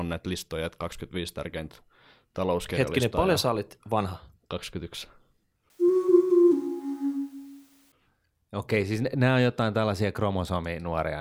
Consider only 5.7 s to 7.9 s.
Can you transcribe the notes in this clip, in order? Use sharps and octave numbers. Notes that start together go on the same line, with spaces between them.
F4
F#4
F4
F#4
F4
C#4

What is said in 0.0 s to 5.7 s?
on näitä listoja, että 25 tärkeintä talouskirjalistaa. Hetkinen, paljon sä olit vanha? 21.